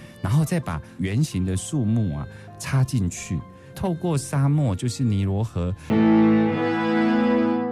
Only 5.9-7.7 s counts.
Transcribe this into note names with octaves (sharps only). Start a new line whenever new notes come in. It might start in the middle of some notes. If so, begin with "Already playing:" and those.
Already playing: A2 E3 A3
A2 E3 B3 E4 B4